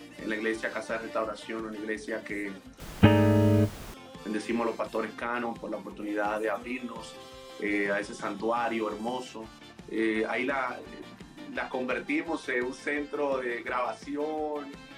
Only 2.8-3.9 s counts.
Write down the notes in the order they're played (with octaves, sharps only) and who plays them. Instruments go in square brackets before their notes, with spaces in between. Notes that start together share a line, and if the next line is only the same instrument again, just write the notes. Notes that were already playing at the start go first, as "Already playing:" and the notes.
[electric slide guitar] G#2 A3 D#4 G#4 D5 A#5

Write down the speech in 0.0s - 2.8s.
en la iglesia Casa de Restauración, una iglesia que